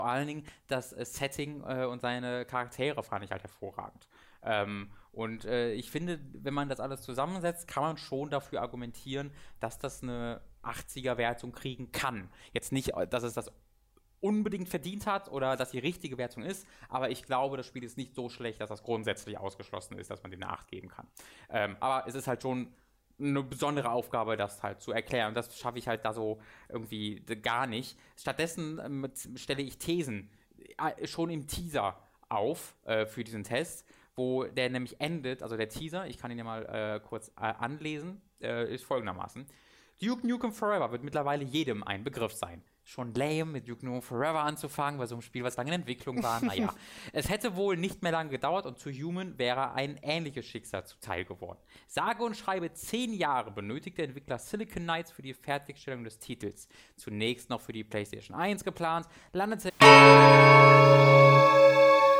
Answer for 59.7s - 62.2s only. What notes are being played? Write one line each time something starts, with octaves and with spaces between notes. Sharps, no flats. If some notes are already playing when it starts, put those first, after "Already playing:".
C#3 D#4 A4 C#5 A5 B5 C#6 C#7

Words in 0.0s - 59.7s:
allen Dingen das äh, Setting äh, und seine Charaktere fand ich halt hervorragend. Ähm, und äh, ich finde, wenn man das alles zusammensetzt, kann man schon dafür argumentieren, dass das eine 80er-Wertung kriegen kann. Jetzt nicht, dass es das unbedingt verdient hat oder dass die richtige Wertung ist, aber ich glaube, das Spiel ist nicht so schlecht, dass das grundsätzlich ausgeschlossen ist, dass man dem eine 8 geben kann. Ähm, aber es ist halt schon eine besondere Aufgabe, das halt zu erklären. Und das schaffe ich halt da so irgendwie gar nicht. Stattdessen ähm, stelle ich Thesen äh, schon im Teaser auf äh, für diesen Test, wo der nämlich endet, also der Teaser, ich kann ihn ja mal äh, kurz äh, anlesen, äh, ist folgendermaßen. Duke Nukem Forever wird mittlerweile jedem ein Begriff sein. Schon lame, mit Duke Nukem Forever anzufangen, bei so einem Spiel, was lange in Entwicklung war. Naja, es hätte wohl nicht mehr lange gedauert und zu Human wäre ein ähnliches Schicksal zuteil geworden. Sage und schreibe zehn Jahre benötigt der Entwickler Silicon Knights für die Fertigstellung des Titels. Zunächst noch für die PlayStation 1 geplant, landete